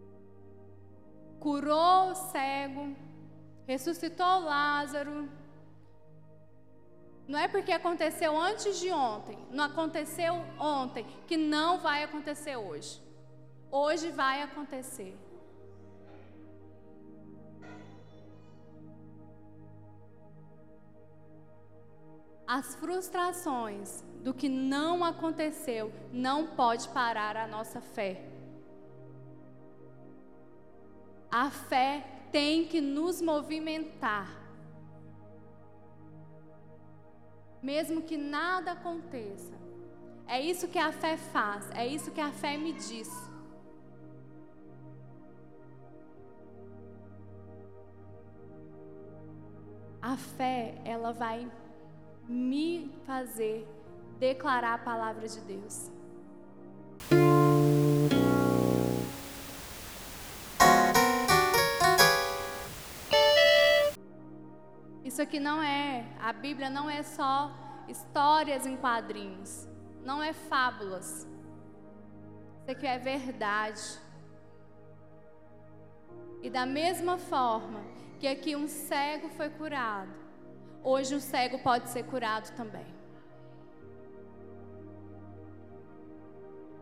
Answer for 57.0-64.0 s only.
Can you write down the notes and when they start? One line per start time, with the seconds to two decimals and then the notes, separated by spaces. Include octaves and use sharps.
57.11 D3 F4
58.11 B1 C#4
60.60 F3 G#3 B3 C#4 F#4
60.95 B3 C4 A#4
61.29 D4 F#4 G4
61.54 A#4 C#5
61.81 F4 F#4
61.98 G4 G#4 B4 C#5 F5 G#5
63.13 A4 D5
63.36 E5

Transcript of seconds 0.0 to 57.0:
curou o cego, ressuscitou Lázaro. Não é porque aconteceu antes de ontem, não aconteceu ontem, que não vai acontecer hoje. Hoje vai acontecer. As frustrações do que não aconteceu não pode parar a nossa fé. A fé tem que nos movimentar. Mesmo que nada aconteça. É isso que a fé faz, é isso que a fé me diz. A fé, ela vai me fazer declarar a palavra de Deus.